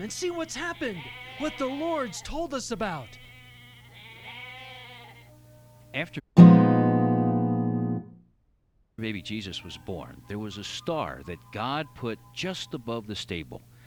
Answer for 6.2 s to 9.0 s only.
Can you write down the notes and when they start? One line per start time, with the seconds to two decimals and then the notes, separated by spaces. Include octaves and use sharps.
6.37 A#2 F3 G3 G#3 B3 D#4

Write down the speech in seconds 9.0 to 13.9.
baby Jesus was born, there was a star that God put just above the stable,